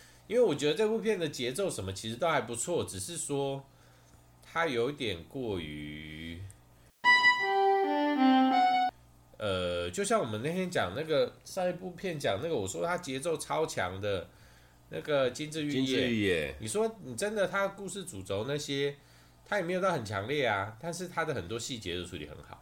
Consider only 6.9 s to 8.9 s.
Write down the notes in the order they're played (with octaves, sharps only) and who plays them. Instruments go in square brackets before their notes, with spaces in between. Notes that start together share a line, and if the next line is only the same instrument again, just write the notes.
[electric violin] B5
G4
D4
C4
F#5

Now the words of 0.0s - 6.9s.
因为我觉得这部片的节奏什么其实都还不错，只是说它有点过于。